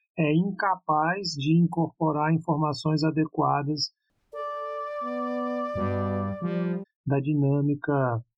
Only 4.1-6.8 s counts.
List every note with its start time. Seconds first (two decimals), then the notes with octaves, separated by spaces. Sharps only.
4.33 A4 D5
5.02 B3
5.76 G2 B2
6.42 F3 G3